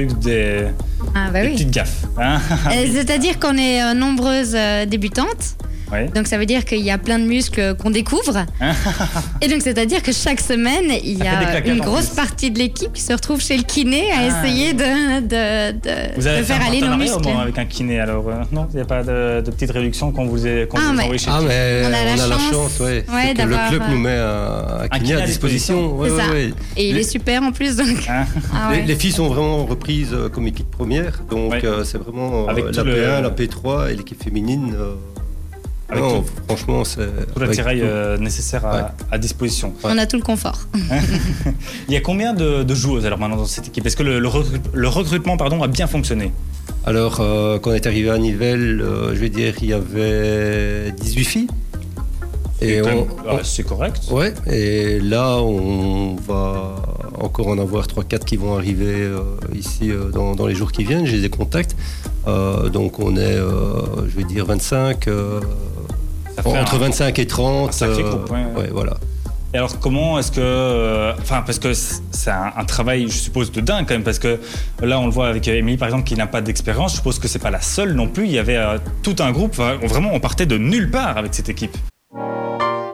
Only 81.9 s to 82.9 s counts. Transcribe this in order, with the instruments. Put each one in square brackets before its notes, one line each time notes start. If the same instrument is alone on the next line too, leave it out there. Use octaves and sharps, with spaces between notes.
[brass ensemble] A#2 A#4 [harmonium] D#3 G3 C#4
[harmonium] F4 G4 [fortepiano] D5 C6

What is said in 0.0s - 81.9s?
eu des, Ah bah des oui. petites gaffes hein? Euh, C'est-à-dire qu'on est euh, nombreuses débutantes. Ouais. Donc ça veut dire qu'il y a plein de muscles qu'on découvre. Et donc c'est-à-dire que chaque semaine, il y a une grosse partie de l'équipe qui se retrouve chez le kiné à Ah. essayer de, de, de- Vous avez de faire un aller nos muscles. moins avec un kiné alors euh, Non, il n'y a pas de, de petite réduction quand vous, est- quand Ah, vous mais- chez Ah, mais On a la on a la chance, chance, ouais. ouais, C'est que le club euh, nous met un, un kiné kiné à à disposition. Ouais, C'est ouais, ça. ouais. Et il est super en plus. Donc... Hein Ah Les, ouais. les filles sont vraiment reprises euh, comme équipe première, donc Ouais. euh, c'est vraiment euh, Avec la tout le- P1, la P3 et l'équipe féminine. Avec non, tout- franchement, c'est Tout l'attirail euh, nécessaire à, Ouais. à disposition. On a tout le confort. Il y a combien de, de joueuses alors maintenant dans cette équipe? Est-ce que le, le recru- le recrutement pardon, a bien fonctionné? Alors, euh, quand on est arrivé à Nivelles, euh, je vais dire, il y avait 18 filles. Et C'est quand on, ah, c'est correct. Ouais, et là, on va encore en avoir 3-4 qui vont arriver euh, ici euh, dans, dans les jours qui viennent. J'ai des contacts. Euh, donc, on est, euh, je vais dire, 25, euh, Ça fait entre un- 25 et 30. un sacré euh, groupe, ouais, voilà. Et alors comment est-ce que, euh, enfin parce que c'est un, un travail, je suppose, de dingue quand même, parce que là on le voit avec Émilie par exemple qui n'a pas d'expérience. Je suppose que c'est pas la seule non plus. Il y avait euh, tout un groupe. Vraiment, on partait de nulle part avec cette équipe.